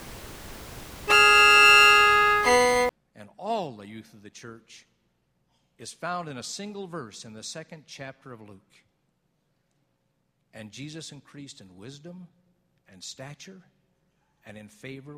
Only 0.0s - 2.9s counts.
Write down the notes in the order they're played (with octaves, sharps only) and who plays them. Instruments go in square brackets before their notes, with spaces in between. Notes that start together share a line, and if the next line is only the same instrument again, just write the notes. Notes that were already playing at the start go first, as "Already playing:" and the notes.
[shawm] G#4 [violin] F6 E7
[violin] B3 C7